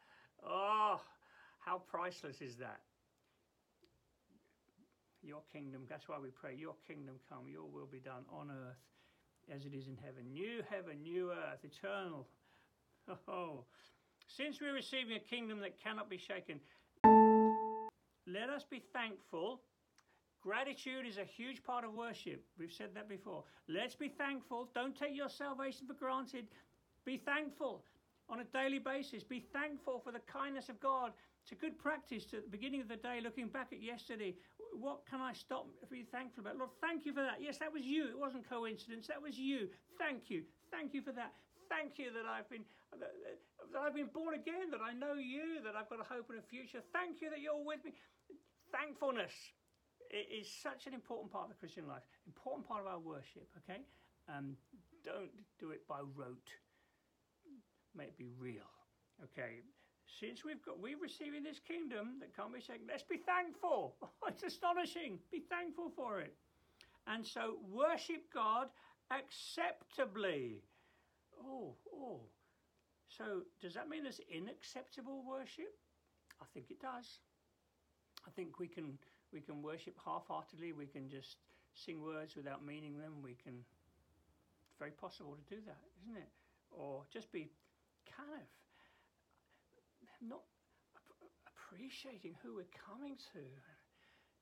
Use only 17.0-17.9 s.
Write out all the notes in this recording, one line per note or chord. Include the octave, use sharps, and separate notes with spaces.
A3 A5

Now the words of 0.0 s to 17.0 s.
Oh, how priceless is that? Your kingdom, that's why we pray, your kingdom come, your will be done on earth as it is in heaven. New heaven, new earth, eternal. Oh, since we're receiving a kingdom that cannot be shaken,